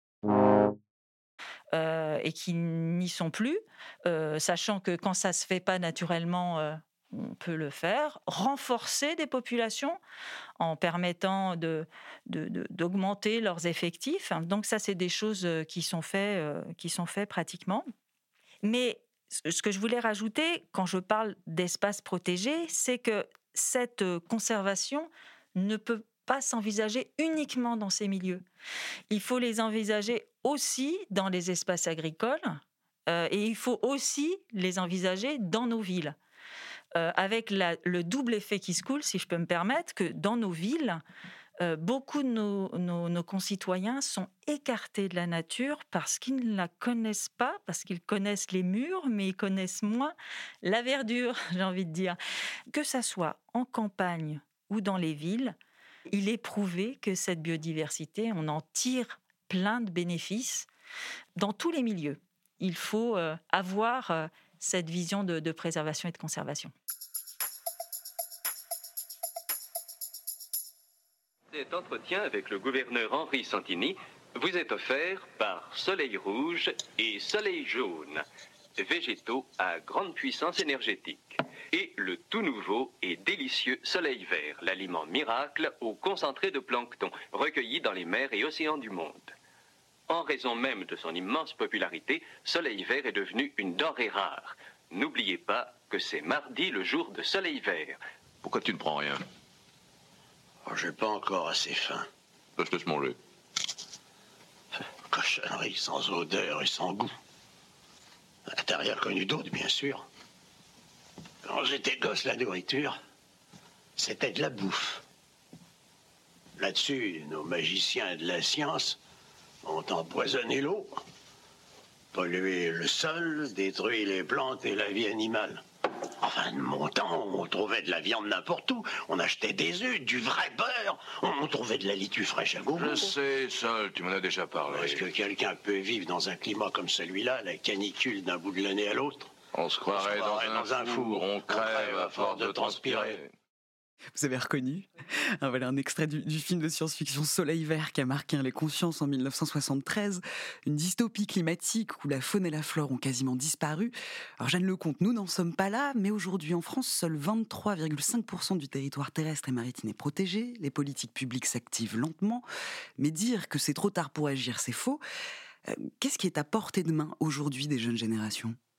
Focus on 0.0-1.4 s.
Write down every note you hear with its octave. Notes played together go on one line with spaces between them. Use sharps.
G#2 C3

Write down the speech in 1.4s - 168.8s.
et qui n'y sont plus, sachant que quand ça se fait pas naturellement, on peut le faire, renforcer des populations en permettant d'augmenter de, leurs effectifs. Donc ça, c'est des choses euh, qui sont faites, euh, qui sont faites pratiquement. Mais ce que je voulais rajouter quand je parle d'espaces protégés, c'est que cette conservation ne peut pas s'envisager uniquement dans ces milieux. Il faut les envisager aussi dans les espaces agricoles euh, et il faut aussi les envisager dans nos villes. Euh, avec le double effet qui se coule, si je peux me permettre, que dans nos villes, euh, beaucoup de nos, concitoyens sont écartés de la nature parce qu'ils ne la connaissent pas, parce qu'ils connaissent les murs, mais ils connaissent moins la verdure, j'ai envie de dire. Que ça soit en campagne ou dans les villes, il est prouvé que cette biodiversité, on en tire plein de bénéfices dans tous les milieux. Il faut euh, avoir cette vision de, préservation et de conservation. Cet entretien avec le gouverneur Henri Santini vous est offert par Soleil Rouge et Soleil Jaune, végétaux à grande puissance énergétique, et le tout nouveau et délicieux Soleil Vert, l'aliment miracle au concentré de plancton recueilli dans les mers et océans du monde. En raison même de son immense popularité, Soleil Vert est devenu une denrée rare. N'oubliez pas que c'est mardi le jour de soleil vert. Pourquoi tu ne prends rien? Oh, J'ai pas encore assez faim. Je te laisse manger. Cochonnerie sans odeur et sans goût. T'as rien connu d'autre, bien sûr. Quand j'étais gosse, la nourriture, c'était de la bouffe. Là-dessus, nos magiciens de la science ont empoisonné l'eau, pollué le sol, détruit les plantes et la vie animale. Enfin, de mon temps, on trouvait de la viande n'importe où. On achetait des œufs, du vrai beurre. On trouvait de la litue fraîche à gogo. Je sais, Sol, tu m'en as déjà parlé. Est-ce que quelqu'un peut vivre dans un climat comme celui-là, la canicule d'un bout de l'année à l'autre? On se croirait, dans, un four, on crève à force de transpirer. Vous avez reconnu ah, un extrait du, film de science-fiction Soleil Vert qui a marqué les consciences en 1973. Une dystopie climatique où la faune et la flore ont quasiment disparu. Alors Jeanne Lecomte, nous n'en sommes pas là, mais aujourd'hui en France, seul 23,5% du territoire terrestre et maritime est protégé. Les politiques publiques s'activent lentement. Mais dire que c'est trop tard pour agir, c'est faux. Euh, qu'est-ce qui est à portée de main aujourd'hui des jeunes générations?